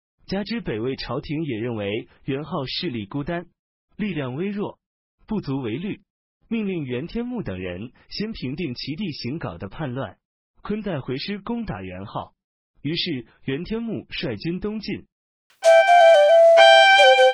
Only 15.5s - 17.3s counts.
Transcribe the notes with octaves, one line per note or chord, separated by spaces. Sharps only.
E5 G5
F5
E5
D5
E5
G5
D5
C5
C5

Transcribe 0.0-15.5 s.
加之北魏朝廷也认为元昊势力孤单，力量微弱，不足为虑，命令袁天穆等人先平定其地行稿的叛乱，坤再回师攻打元昊。于是袁天穆率军东进，